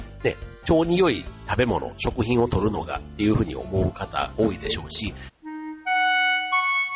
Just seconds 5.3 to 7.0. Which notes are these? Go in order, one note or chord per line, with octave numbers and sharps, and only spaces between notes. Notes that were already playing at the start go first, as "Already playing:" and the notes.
D#4
F#5
C#6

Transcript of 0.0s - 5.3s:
ね、腸に良い食べ物、食品を取るのがっていうふうに思う方多いでしょうし、